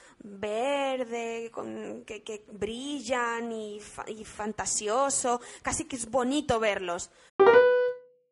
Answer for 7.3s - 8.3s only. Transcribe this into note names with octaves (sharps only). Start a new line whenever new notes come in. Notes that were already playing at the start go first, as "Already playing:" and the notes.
G4
A#4
B4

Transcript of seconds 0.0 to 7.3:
verde con- que, que brillan y, fa- y fantasioso, casi que es bonito verlos.